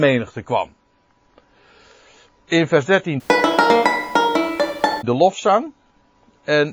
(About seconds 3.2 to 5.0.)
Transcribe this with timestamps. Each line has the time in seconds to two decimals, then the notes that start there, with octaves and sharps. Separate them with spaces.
3.30 B4
3.44 E4
3.59 A#4
3.70 A#3
3.86 B5
4.15 A#4
4.35 E4
4.60 D5
4.84 A5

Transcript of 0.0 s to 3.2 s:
menigte kwam. In vers 13